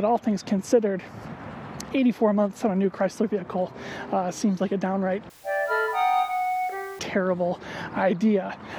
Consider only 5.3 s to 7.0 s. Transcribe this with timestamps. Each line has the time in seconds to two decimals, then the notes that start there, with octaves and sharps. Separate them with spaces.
5.44 D5 E5 G5
5.67 A4 D#5 B5 F6
5.92 F#5 G5 A#5 D#6
6.24 F#5
6.71 G4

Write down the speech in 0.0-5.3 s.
all things considered, 84 months on a new Chrysler vehicle uh, seems like a downright